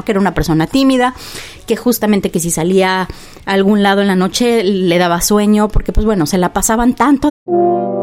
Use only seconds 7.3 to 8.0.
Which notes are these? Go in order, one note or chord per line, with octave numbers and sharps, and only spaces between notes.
B2 G3 F4